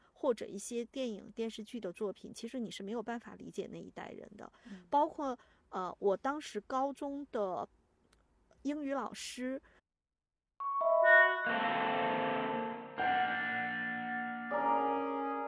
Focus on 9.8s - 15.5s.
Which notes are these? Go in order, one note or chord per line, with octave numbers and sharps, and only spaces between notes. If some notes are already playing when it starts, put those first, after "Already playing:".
C#6
D#5 E5 B5
F#4
A#3 C4 A4
A#3 D4 F#5 G6
C#4 G#4 A#4 D5